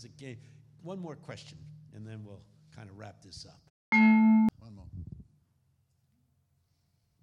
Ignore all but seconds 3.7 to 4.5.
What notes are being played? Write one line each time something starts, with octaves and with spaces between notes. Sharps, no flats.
A3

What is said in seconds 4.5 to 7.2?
One more.